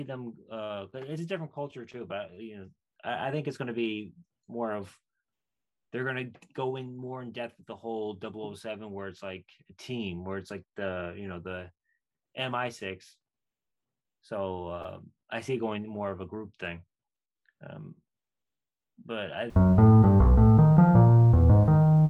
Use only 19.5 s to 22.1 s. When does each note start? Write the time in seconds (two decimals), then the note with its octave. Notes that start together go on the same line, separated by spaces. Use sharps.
19.56 F#2
19.78 A2
20.04 G2
20.20 B1
20.37 A2
20.59 D#3
20.78 F3
20.95 A#2
21.33 E2
21.49 G#2
21.68 D#3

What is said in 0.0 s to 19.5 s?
them. Uh, it's a different culture too, but you know, I, I think it's going to be more of they're going to go in more in depth with the whole 007 where it's like a team where it's like the you know the mi6 so uh, i see going more of a group thing um, but i